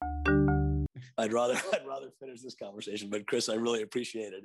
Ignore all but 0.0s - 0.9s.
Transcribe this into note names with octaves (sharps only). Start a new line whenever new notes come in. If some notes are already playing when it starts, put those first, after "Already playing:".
D2
D3 G3 D4 G4
D2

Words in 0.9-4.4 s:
I'd rather I'd rather finish this conversation, but Chris, I really appreciate it.